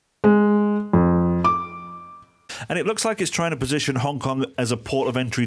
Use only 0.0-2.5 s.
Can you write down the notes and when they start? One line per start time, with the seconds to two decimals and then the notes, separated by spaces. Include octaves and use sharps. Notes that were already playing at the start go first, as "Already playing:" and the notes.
0.24 G#3
0.93 F2
1.44 D6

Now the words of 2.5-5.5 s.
And it looks like it's trying to position Hong Kong as a port of entry